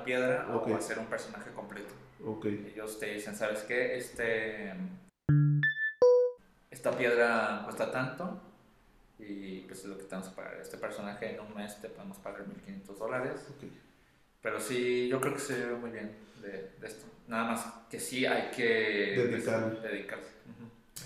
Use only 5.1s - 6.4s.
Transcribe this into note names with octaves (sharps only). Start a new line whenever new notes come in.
D3
A6
B4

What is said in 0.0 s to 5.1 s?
piedra, o hacer un personaje completo. Okay. Ellos te dicen, ¿sabes qué? Este